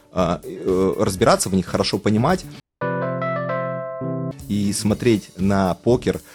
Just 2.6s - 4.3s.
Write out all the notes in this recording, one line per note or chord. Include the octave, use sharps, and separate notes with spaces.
C3 F3 B4 D5
C5 E5
E5
D5
C5 E5
C3 E3